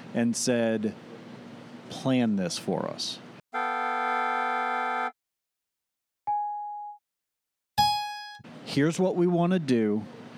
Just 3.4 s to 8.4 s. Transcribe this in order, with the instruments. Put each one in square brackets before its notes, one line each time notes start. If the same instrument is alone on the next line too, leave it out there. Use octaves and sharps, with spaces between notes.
[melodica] B3 A4 F5 G5
[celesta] G#5
[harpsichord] G#5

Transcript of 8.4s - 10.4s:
Here's what we want to do.